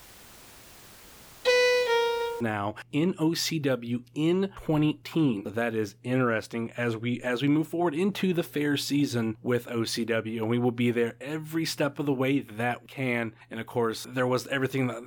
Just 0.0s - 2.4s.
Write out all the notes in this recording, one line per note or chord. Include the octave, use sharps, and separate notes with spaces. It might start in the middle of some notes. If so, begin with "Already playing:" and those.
B4
A#4